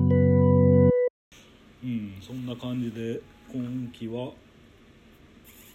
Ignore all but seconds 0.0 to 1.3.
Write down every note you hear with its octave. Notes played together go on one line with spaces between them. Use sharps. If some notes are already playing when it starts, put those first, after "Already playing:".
Already playing: F#2 C#3 F#3 B3
B4